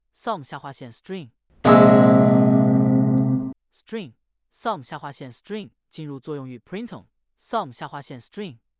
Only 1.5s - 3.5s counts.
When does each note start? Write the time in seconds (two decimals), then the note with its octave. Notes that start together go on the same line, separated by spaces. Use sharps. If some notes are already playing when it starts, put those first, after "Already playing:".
1.65 A#1 C3 G#3 E5